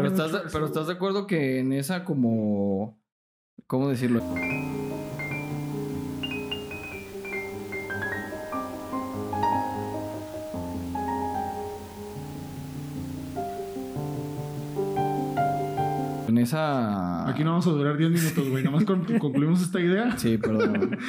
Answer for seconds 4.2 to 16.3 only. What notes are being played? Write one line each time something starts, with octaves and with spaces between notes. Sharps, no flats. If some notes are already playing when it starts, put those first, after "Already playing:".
Already playing: F2 D#4
F2
C7
D7
D3 D#7
G#3
D#4
D3
C7
D3 D7
D3
G#3
F2
D#4
F7
G#3 D#7
G#3 F7
D#4 D#7
D#7
G3 D7
G3
D7
G3 C7
G#2
G3 C7
G#2 G6
G#6
G#2 A#6
D#4
C4 D6
D#4
C4 C6
G#2
G#2 G#5
A#5
C4 G#5
G#2
D#4
D#4
D#4
F2
F2
G#3 G#5
A#5
G#3
G#5
G#3 G5
G#3
G#3
G#3
D3
F2
D3
D3
F2
D#4
G3 F5
G3
C4
D3
D3
D3
D3
G3
D3 G5
C4
D3 F5
G3
D3 G5
C4